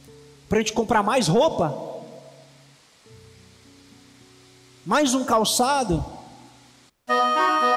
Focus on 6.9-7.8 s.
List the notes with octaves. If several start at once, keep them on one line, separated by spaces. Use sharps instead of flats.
B3 D#5
D#4 F#4
B3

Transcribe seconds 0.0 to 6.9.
Para a gente comprar mais roupa? Mais um calçado?